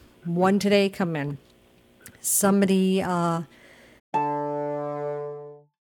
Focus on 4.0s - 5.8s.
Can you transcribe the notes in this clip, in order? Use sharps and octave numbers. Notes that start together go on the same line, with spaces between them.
D3 A5